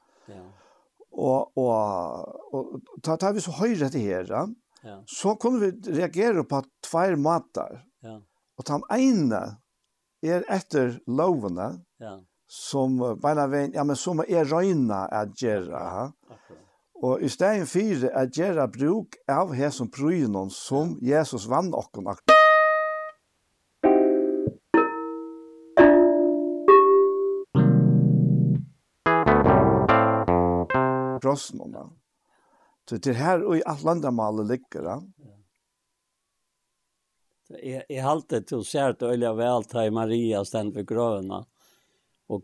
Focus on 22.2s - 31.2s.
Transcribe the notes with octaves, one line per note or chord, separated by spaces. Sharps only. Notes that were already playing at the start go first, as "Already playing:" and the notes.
D#5
C4 D#4 E4 F#4 G4
E4 A#4
D4 E4 F4 D5 E5
G4
C3 D#3 F#3 G3 A#3
E3 G#4
D2 A3 B3
C2 F#2 A2 G3
A2 C4 D5 F5
F2
C3 C5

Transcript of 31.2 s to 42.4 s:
krossen. Ha? Så til her og i alt landamalet ligger. Ja. Jeg, jeg halte til å se at øyla vel til Maria stand ved grøna og